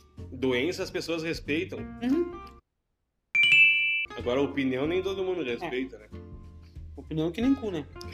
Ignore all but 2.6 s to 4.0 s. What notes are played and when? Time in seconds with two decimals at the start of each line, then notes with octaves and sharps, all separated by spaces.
3.35 D7
3.43 F#7
3.52 E7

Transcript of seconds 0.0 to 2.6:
Doença as pessoas respeitam. Uhum.